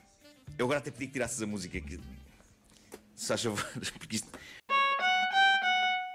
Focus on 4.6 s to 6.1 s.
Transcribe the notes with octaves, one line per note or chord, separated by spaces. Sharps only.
C#5
F#5
G5
F#5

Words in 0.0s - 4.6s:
Eu agora até pedi que tirasses a música que. Se porque isto,